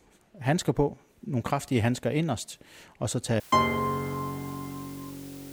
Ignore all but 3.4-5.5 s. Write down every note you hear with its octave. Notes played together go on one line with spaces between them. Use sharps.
F#1 D#2 C6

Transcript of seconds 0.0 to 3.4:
handsker på, nogle kraftige handsker inderst, og så tager